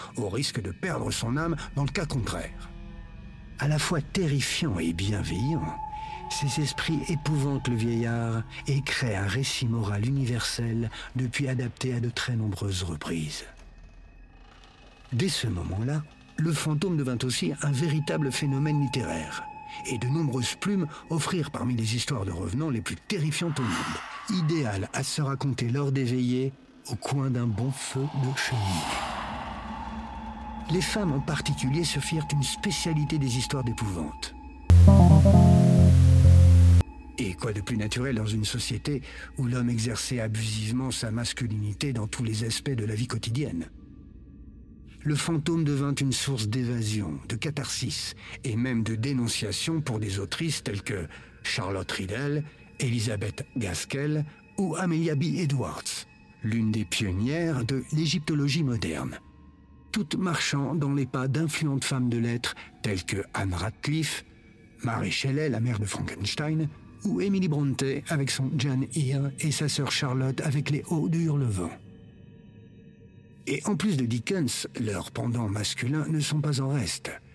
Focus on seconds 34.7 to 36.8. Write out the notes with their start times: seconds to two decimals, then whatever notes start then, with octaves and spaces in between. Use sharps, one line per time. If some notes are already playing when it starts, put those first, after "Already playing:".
Already playing: F2
34.87 C3 G3
34.99 F3
35.10 D#3 G3
35.25 G3
35.33 C3 F3 G#3
35.78 F2
36.24 F2